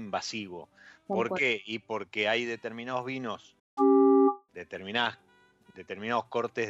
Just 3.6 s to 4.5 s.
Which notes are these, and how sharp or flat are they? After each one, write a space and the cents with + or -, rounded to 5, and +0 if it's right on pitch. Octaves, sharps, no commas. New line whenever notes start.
C#4 -25 G4 +0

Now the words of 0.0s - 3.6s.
invasivo. ¿Por qué? Y porque hay determinados vinos,